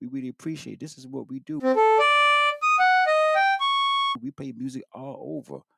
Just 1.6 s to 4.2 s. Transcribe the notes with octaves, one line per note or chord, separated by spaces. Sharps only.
C4
A4
D5
D#6
F#5
D#5
G5
C#6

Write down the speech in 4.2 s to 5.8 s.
We play music all over.